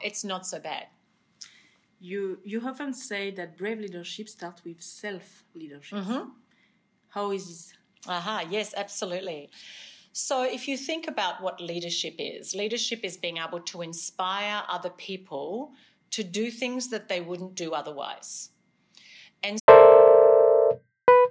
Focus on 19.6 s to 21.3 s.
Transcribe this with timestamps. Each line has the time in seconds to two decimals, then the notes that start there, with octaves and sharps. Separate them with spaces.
19.68 A4 A#4 C5 D5 E5
21.08 B4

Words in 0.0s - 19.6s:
it's not so bad. You, you often say that brave leadership starts with self leadership. How is this? Aha, yes, absolutely. So, if you think about what leadership is, leadership is being able to inspire other people to do things that they wouldn't do otherwise. And